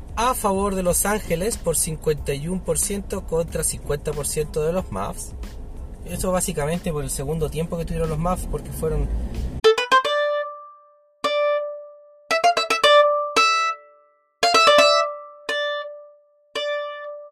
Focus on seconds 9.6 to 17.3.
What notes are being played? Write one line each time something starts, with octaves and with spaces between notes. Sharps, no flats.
A4
B4
C5
D5
D5
E5
F5
E5
E5
D5
E5
F5
E5
D5
E5
D5
D5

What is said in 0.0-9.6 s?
a favor de Los Ángeles por 51% contra 50% de los Mavs. Eso básicamente por el segundo tiempo que tuvieron los Mavs, porque fueron